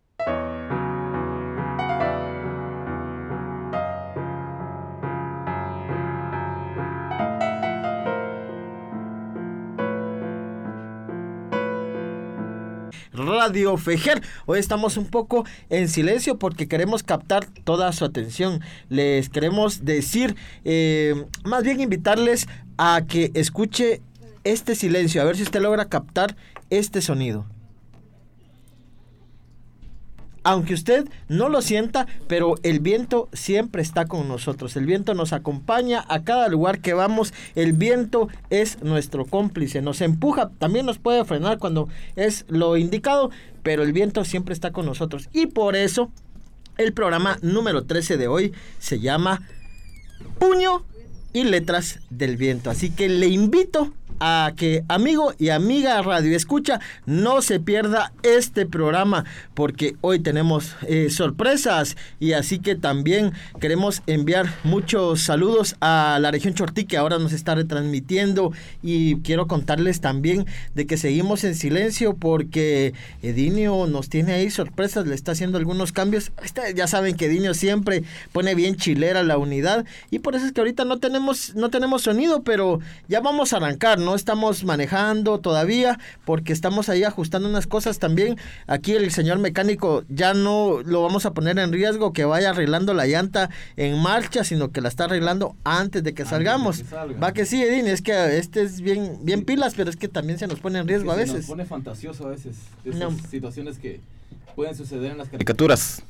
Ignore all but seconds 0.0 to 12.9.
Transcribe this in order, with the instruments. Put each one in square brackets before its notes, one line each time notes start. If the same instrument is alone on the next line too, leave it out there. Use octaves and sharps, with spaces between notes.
[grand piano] E5
E2 C#5 D#5
C#3 F#3
E2
C#3 F#3
F#5
F5
E2 D5 E5
C#3 F#3
E2
C#3 F#3
F#2 D#5 F5
C#3 F3
F#2
C#3 F3
F#2
C#3 F3
F#2
C#3 F3
F#5
A2 D#5 F5
E5 F#5
F3 E5 F#5
D#5 F5
A2 A#4 C5
F3
A2
F3
A2 B4 C#5
F3
A2
F3
A2 B4 C#5
F3
A2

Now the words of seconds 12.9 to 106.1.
Radio Fejer. Hoy estamos un poco en silencio porque queremos captar toda su atención. Les queremos decir, eh, más bien invitarles a que escuche este silencio, a ver si usted logra captar este sonido. Aunque usted no lo sienta, pero el viento siempre está con nosotros. El viento nos acompaña a cada lugar que vamos. El viento es nuestro cómplice. Nos empuja, también nos puede frenar cuando es lo indicado, pero el viento siempre está con nosotros. Y por eso el programa número 13 de hoy se llama Puño y Letras del Viento. Así que le invito a que amigo y amiga Radio Escucha no se pierda este programa porque hoy tenemos eh, sorpresas y así que también queremos enviar muchos saludos a la región Chortí que ahora nos está retransmitiendo y quiero contarles también de que seguimos en silencio porque Edinio nos tiene ahí sorpresas, le está haciendo algunos cambios. Ustedes ya saben que Edinio siempre pone bien chilera la unidad y por eso es que ahorita no tenemos no tenemos sonido, pero ya vamos a arrancar, no estamos manejando todavía porque estamos ahí ajustando unas cosas también. Aquí el señor mecánico ya no lo vamos a poner en riesgo que vaya arreglando la llanta en marcha, sino que la está arreglando antes de que salgamos. Va que sí, Edín, es que este es bien, bien pilas, pero es que también se nos pone en riesgo a veces. Se pone fantasioso a veces. Esas situaciones que pueden suceder en las caricaturas.